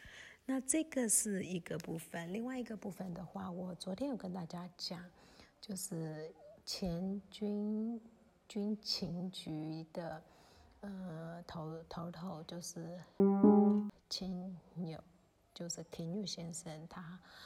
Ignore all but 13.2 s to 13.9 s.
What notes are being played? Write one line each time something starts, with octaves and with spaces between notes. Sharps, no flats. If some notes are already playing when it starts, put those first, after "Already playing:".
Already playing: G3
G#3